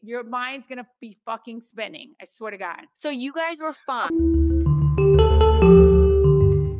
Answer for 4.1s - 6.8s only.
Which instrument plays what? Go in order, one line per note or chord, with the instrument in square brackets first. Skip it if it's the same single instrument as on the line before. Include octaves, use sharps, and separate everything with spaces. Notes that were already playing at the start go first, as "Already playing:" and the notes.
Already playing: [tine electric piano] E4
D2
D2
D2
D3
D3
D3 G4
D2 A4
D2
D2 A4
F3 G4
D2
D2
D2
D3
G2